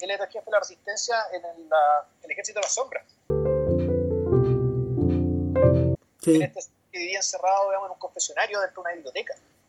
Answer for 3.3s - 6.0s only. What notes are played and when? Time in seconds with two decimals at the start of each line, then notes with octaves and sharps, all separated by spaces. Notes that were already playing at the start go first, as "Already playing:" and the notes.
Already playing: D2 D3 G4 A4 B4
3.45 C5
3.67 F2 D3 C5
3.88 B4
4.11 A4
4.26 F4
4.31 C2 B2 G4
4.97 F2 D3
5.56 C5
5.62 F2 C3 E3 D5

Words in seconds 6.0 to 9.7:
Sí. Este, que vivía encerrado digamos, en un confesionario dentro de una biblioteca.